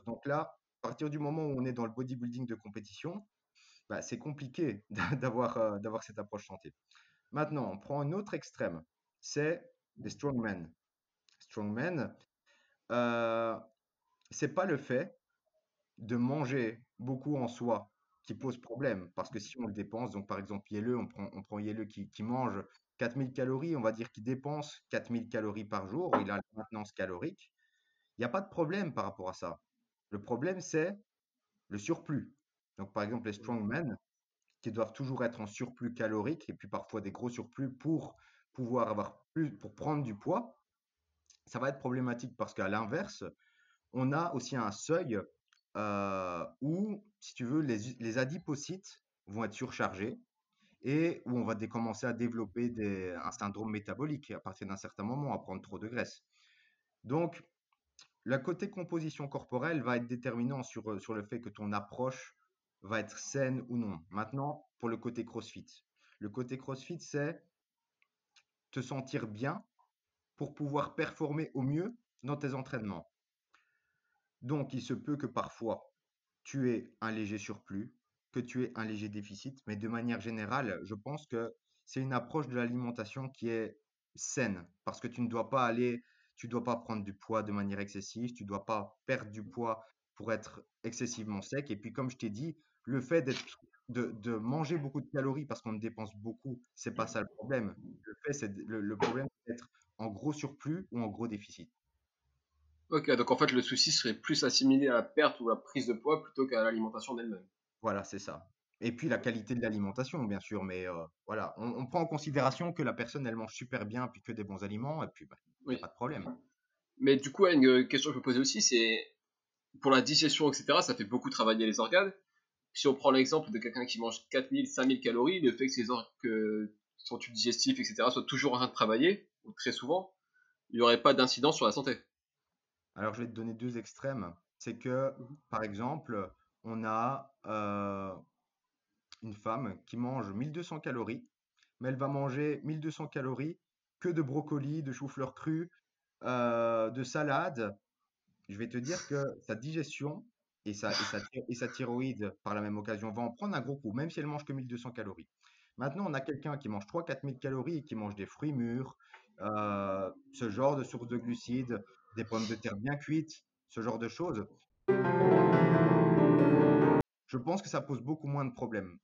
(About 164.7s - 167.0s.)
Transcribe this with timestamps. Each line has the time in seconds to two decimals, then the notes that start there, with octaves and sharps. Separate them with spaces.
164.88 C3 G3 G4
165.04 F3 F4
165.20 D#3 F#3 A3 F#4
165.31 E4
165.36 F3 F4
165.52 C3 E3 E4
165.74 E3 E4
165.85 D#3 F#3 A3
166.17 C3 D4
166.39 C#4
166.49 D#3 F#3 A3
166.60 D4
166.81 C3 D#3 D#4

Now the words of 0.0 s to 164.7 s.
Donc là, à partir du moment où on est dans le bodybuilding de compétition, bah, c'est compliqué d'avoir d'avoir cette approche santé. Maintenant, on prend un autre extrême, c'est les strongmen. Strongmen, c'est pas le fait de manger beaucoup en soi qui pose problème, parce que si on le dépense, donc par exemple Yelleux, on prend, on prend qui, qui mange 4000 calories, on va dire qu'il dépense 4000 calories par jour, il a la maintenance calorique, il n'y a pas de problème par rapport à ça. Le problème, c'est le surplus. Donc par exemple les strongmen, qui doivent toujours être en surplus calorique et puis parfois des gros surplus pour pouvoir avoir plus, pour prendre du poids, ça va être problématique parce qu'à l'inverse, on a aussi un seuil euh, où, si tu veux, les, adipocytes vont être surchargés et où on va commencer à développer un syndrome métabolique à partir d'un certain moment, à prendre trop de graisse. Donc, le côté composition corporelle va être déterminant sur, sur le fait que ton approche va être saine ou non. Maintenant, pour le côté CrossFit. Le côté CrossFit, c'est te sentir bien pour pouvoir performer au mieux dans tes entraînements. Donc, il se peut que parfois, tu aies un léger surplus, que tu aies un léger déficit, mais de manière générale, je pense que c'est une approche de l'alimentation qui est saine, parce que tu ne dois pas aller, tu dois pas prendre du poids de manière excessive, tu dois pas perdre du poids pour être excessivement sec. Et puis, comme je t'ai dit, le fait de, manger beaucoup de calories parce qu'on dépense beaucoup, c'est pas ça le problème. Le fait, c'est le, problème d'être en gros surplus ou en gros déficit. Ok, donc en fait, le souci serait plus assimilé à la perte ou la prise de poids plutôt qu'à l'alimentation d'elle-même. Voilà, c'est ça. Et puis la qualité de l'alimentation, bien sûr, mais euh, voilà, on, prend en considération que la personne, elle mange super bien, puis que des bons aliments, et puis bah, pas de problème. Mais du coup, une question que je peux poser aussi, c'est pour la digestion, etc., ça fait beaucoup travailler les organes si on prend l'exemple de quelqu'un qui mange 4000, 5000 calories, le fait que ses que son tube digestif, etc., soit toujours en train de travailler, ou très souvent, il n'y aurait pas d'incidence sur la santé. Alors, je vais te donner deux extrêmes. C'est que, mhm. par exemple, on a euh, une femme qui mange 1200 calories, mais elle va manger 1200 calories que de brocoli, de chou-fleur cru, euh, de salade. Je vais te dire que sa digestion, et sa, et, sa, thyroïde, par la même occasion, va en prendre un gros coup, même si elle mange que 1200 calories. Maintenant, on a quelqu'un qui mange 3-4000 calories et qui mange des fruits mûrs, euh, ce genre de source de glucides, des pommes de terre bien cuites, ce genre de choses.